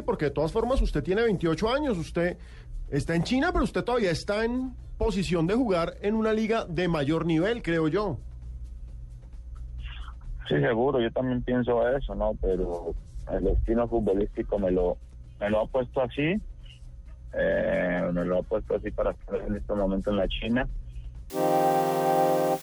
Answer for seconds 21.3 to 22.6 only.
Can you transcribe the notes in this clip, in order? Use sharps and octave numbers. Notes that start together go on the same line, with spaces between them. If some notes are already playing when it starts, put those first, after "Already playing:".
D#3 F3 C4 D#4 G4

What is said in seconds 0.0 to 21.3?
Porque de todas formas usted tiene 28 años, usted está en China, pero usted todavía está en posición de jugar en una liga de mayor nivel, creo yo. Sí, seguro, yo también pienso eso, ¿no? Pero el destino futbolístico me lo, me lo ha puesto así, eh, me lo ha puesto así para estar en este momento en la China.